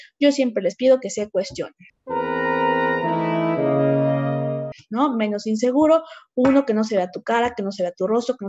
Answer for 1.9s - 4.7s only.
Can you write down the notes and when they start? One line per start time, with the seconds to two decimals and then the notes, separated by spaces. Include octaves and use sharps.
2.10 E2 C4 A#4 B4 A#5
3.03 E3 A3 D#4 E4
3.57 C#3 A#3 D#5